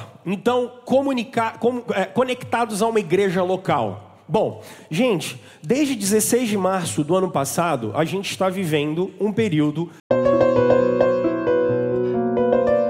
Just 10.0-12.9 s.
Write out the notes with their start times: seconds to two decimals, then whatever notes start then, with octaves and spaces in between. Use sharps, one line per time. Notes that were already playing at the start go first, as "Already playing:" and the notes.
10.10 B2 C5
10.25 C#5
10.33 E4
10.41 C5
10.56 B2 B4
10.70 C5
10.78 F#3
11.01 F#3 C5
11.24 E4
11.46 F#3 B4
11.69 B2
11.92 F#3
12.14 A#3
12.36 A#3 B4
12.52 C5
12.59 A#3
12.67 D5